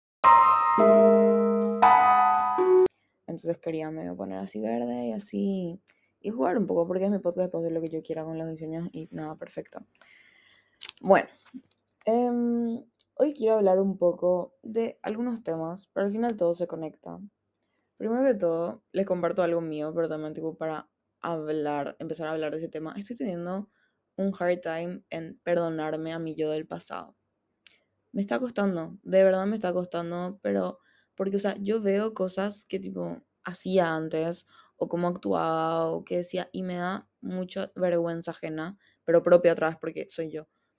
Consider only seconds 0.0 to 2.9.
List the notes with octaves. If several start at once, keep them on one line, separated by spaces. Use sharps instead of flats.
A#5 C6 D#6 E6
G#3 A#4 E5
F#5 G#5 A5 B5 D#6
F#4